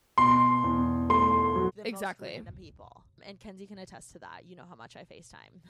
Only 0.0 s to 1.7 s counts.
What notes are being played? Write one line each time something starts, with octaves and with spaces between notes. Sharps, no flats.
B2 C6
E2
A3 C6
F#3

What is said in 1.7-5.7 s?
the Exactly. most random people. And Kenzie can attest to that. You know how much I FaceTime.